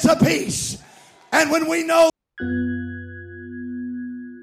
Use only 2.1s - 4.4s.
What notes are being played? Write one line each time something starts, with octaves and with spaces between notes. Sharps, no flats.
F#2 B3 F4 F#6 G#6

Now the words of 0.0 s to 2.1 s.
of Peace. And when we know